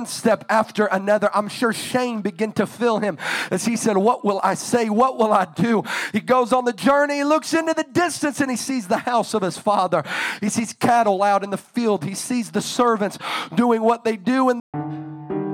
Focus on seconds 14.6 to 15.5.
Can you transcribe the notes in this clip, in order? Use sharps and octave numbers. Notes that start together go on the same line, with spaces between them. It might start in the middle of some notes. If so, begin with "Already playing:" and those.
D3
D#3
D#3 G3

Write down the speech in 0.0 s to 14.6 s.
step after another. I'm sure shame began to fill him as he said, What will I say? What will I do? He goes on the journey, he looks into the distance, and he sees the house of his father. He sees cattle out in the field, he sees the servants doing what they do. And